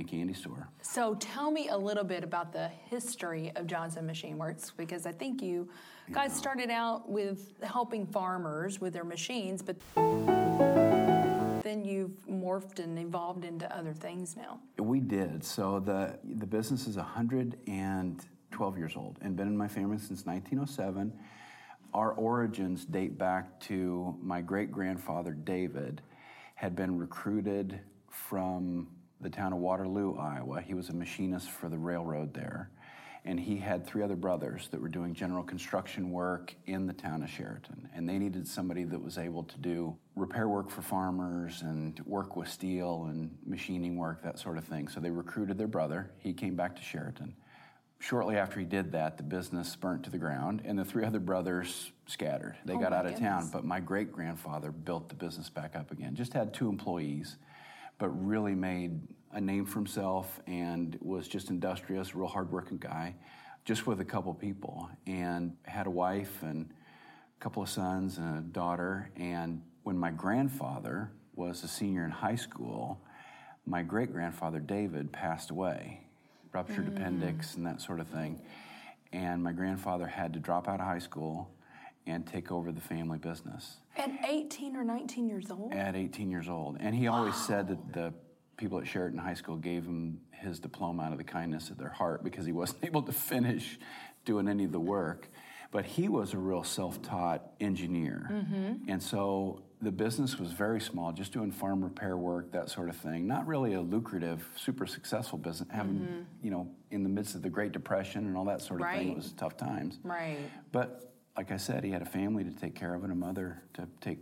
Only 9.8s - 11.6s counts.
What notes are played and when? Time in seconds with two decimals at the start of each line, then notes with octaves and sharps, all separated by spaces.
9.96 E3 A4 A5
10.12 A2
10.27 A2 F#4 F#5
10.44 E3
10.59 E3 C#4 C#5
10.76 A2 E4 E5
10.91 A2 F#4 F#5
11.07 E3 F#4 F#5
11.23 E3 F#4 F#5
11.39 A2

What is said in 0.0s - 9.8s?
candy store. So tell me a little bit about the history of Johnson Machine Works because I think you guys yeah. started out with helping farmers with their machines, but